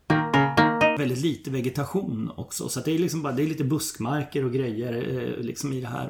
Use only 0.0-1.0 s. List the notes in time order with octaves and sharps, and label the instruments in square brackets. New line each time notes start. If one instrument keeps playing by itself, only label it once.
[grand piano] D#3 [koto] A#3
[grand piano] C#3 [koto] A#4
[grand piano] D#3 [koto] A#3
[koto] D#4